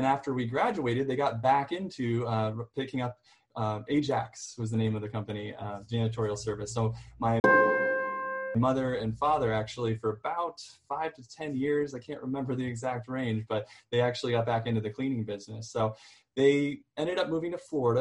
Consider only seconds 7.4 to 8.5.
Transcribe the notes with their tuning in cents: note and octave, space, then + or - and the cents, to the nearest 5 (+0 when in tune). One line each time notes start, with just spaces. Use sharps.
C5 +15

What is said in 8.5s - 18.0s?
mother and father actually, for about five to ten years, I can't remember the exact range, but they actually got back into the cleaning business. So they ended up moving to Florida